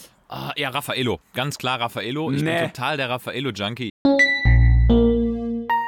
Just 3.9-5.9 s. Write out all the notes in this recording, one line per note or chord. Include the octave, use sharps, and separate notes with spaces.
C#4
B6
A#1
A#3
A#5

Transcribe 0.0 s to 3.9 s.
Ah, ja, Raffaello. Ganz klar Raffaello. Ich Nee. bin total der Raffaello-Junkie.